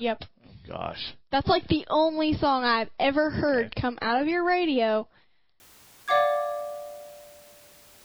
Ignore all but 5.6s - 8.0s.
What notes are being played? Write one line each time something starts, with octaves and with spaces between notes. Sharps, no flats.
D5 F5 F#5 D6 G#6